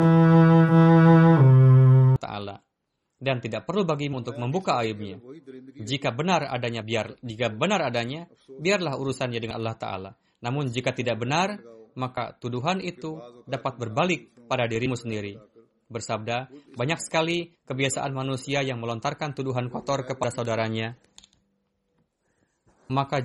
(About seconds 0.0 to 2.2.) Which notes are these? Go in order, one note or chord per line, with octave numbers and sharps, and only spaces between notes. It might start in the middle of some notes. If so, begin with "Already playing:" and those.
Already playing: E3
E3
C3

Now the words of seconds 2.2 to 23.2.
Ta'ala. Dan tidak perlu bagimu untuk membuka aibnya. Jika benar adanya, biar jika benar adanya, biarlah urusannya dengan Allah Ta'ala. Namun jika tidak benar, maka tuduhan itu dapat berbalik pada dirimu sendiri. Bersabda, banyak sekali kebiasaan manusia yang melontarkan tuduhan kotor kepada saudaranya, maka